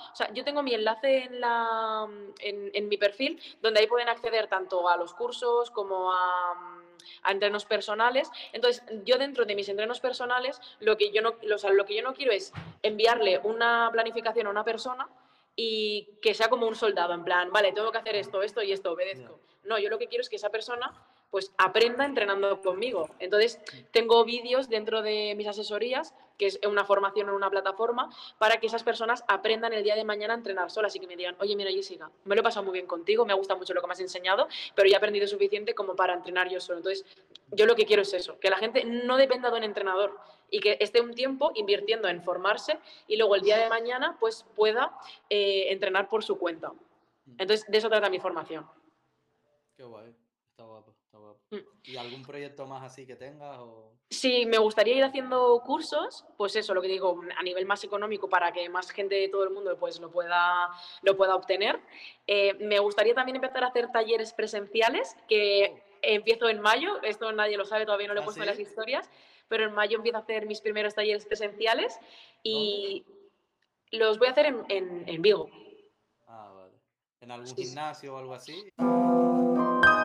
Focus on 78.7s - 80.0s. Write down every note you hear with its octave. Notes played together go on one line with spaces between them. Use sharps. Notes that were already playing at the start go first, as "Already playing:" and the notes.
E3 F3 G3 B3
D#4 D5 C6
B3 D#4 G#4 D#6 G6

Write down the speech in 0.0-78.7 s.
O sea, yo tengo mi enlace en, la, en, mi perfil donde ahí pueden acceder tanto a los cursos como a, a entrenos personales. Entonces, yo dentro de mis entrenos personales, lo que yo no, lo que yo no quiero es enviarle una planificación a una persona y que sea como un soldado, en plan, vale, tengo que hacer esto, esto y esto, obedezco. No, yo lo que quiero es que esa persona pues aprenda entrenando conmigo. Entonces, tengo vídeos dentro de mis asesorías, que es una formación en una plataforma, para que esas personas aprendan el día de mañana a entrenar solas y que me digan, oye, mira, Jessica, me lo he pasado muy bien contigo, me ha gustado mucho lo que me has enseñado, pero ya he aprendido suficiente como para entrenar yo solo. Entonces, yo lo que quiero es eso, que la gente no dependa de un entrenador y que esté un tiempo invirtiendo en formarse y luego el día de mañana pues pueda eh, entrenar por su cuenta. Entonces, de eso trata mi formación. Qué guay. Está guapo. ¿Y algún proyecto más así que tengas? O... Sí, me gustaría ir haciendo cursos, pues eso, lo que digo, a nivel más económico para que más gente de todo el mundo pues, lo, pueda, lo pueda obtener. Eh, me gustaría también empezar a hacer talleres presenciales, que oh. empiezo en mayo, esto nadie lo sabe, todavía no lo he ¿Ah, puesto en las historias, pero en mayo empiezo a hacer mis primeros talleres presenciales y los voy a hacer en, en, en Vigo. Ah, vale. ¿En algún gimnasio o algo así?